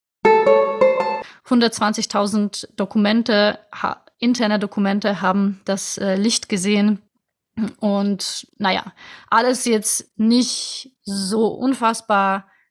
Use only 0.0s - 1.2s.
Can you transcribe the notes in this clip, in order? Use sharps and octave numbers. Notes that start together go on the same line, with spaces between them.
A4
C#5
C5
A5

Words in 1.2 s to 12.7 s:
120.000 Dokumente, interne Dokumente haben das äh, Licht gesehen. Und naja, alles jetzt nicht so unfassbar